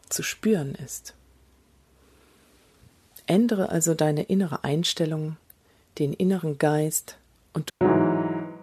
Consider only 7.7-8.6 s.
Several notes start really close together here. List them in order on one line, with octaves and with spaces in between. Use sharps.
F#3 G#2 E3